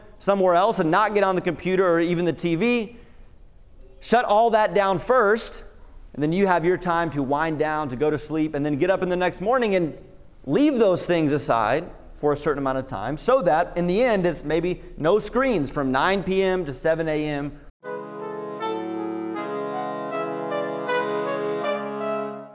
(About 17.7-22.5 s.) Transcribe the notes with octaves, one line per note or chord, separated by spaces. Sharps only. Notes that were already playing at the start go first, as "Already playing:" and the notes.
C#3 E3 G#3 B4
A4
A2 F#3 A4
G#4
C#3 E3 G#3 G#4
F#5
C#3 E3 G#3 E5
D5
C#3 E3 G#3 B4
C#5
C#3 G#3 D5
E5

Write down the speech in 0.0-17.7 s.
somewhere else and not get on the computer or even the TV. Shut all that down first and then you have your time to wind down, to go to sleep, and then get up in the next morning and leave those things aside for a certain amount of time so that in the end it's maybe no screens from 9 p.m. to 7 a.m.